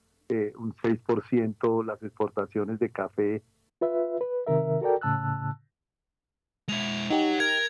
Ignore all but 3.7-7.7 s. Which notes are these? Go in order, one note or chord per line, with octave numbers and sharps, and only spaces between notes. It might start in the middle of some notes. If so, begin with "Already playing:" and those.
F4 B4 E5
B4
C3 D#3 A#4 E5
F#4 A4 A#4 D5 G5
A2 C#3 A5 E6 F#6
G#3 E4 F7
D#4 G4 C#5 F#5
A#4 G#6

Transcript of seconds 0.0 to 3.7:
eh, un 6% las exportaciones de café